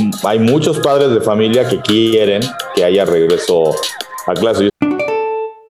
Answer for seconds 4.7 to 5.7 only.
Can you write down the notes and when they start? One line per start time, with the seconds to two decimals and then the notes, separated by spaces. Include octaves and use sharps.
4.82 D4
4.91 F#4
4.99 D5
5.08 A4